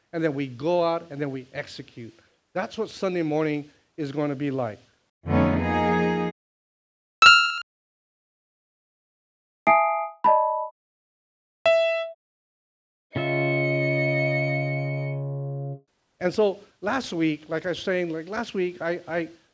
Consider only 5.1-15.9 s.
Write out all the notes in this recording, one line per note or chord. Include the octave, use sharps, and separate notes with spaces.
F2 D3 A3 B3 C#4 D#4
F3 A#3 D#4 G#4
E6 F6
E5 G#5 A5 D#6 C7 D7
D5 D#5 A5 B5
E5
C#3 F4 D#5 E5 C#7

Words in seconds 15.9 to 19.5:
And so last week, like I was saying, like last week, I, I,